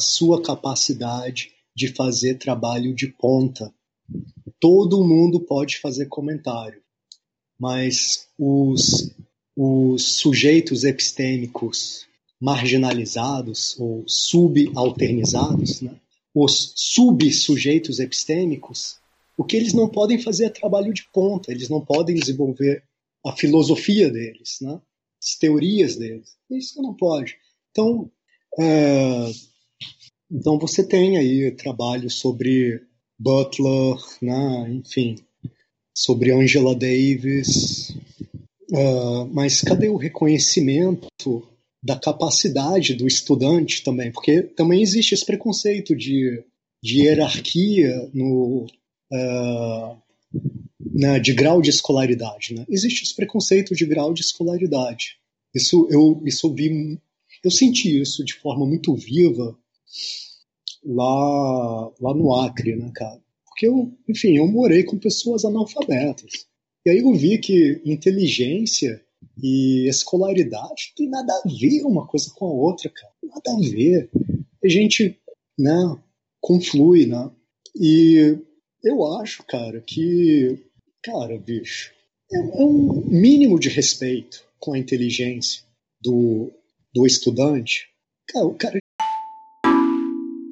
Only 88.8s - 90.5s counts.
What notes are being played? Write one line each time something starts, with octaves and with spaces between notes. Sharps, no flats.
A5
B3 C#4 E4 F#4 B5 D6